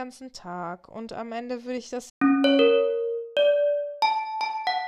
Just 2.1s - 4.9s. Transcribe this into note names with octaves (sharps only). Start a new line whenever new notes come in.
C#4
C#5
A#4
D5
A5
A5
F#5